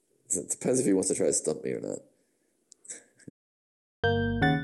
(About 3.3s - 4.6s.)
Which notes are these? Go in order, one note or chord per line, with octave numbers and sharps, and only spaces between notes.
G1 A#3 G6
D#2 C#3 F#5 A6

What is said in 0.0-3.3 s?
It depends if he wants to try to stump me or not.